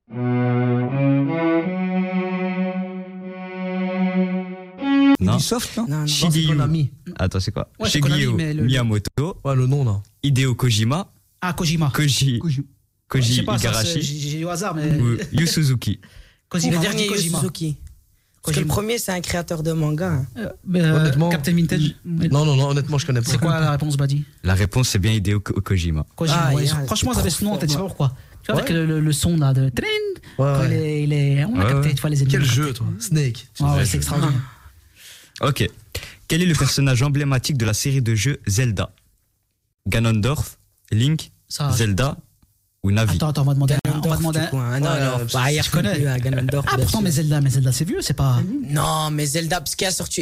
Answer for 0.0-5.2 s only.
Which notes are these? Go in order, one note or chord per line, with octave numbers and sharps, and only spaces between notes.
B2
C#3
E3
F#3
F#3
C#4